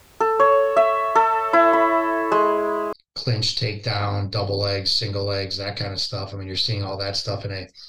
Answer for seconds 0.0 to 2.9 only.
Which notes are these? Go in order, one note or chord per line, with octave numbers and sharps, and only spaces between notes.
A4
C#5
E5
A4
E4
B5
G#3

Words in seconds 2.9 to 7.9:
clinch, takedown, double legs, single legs, that kind of stuff. I mean, you're seeing all that stuff in a,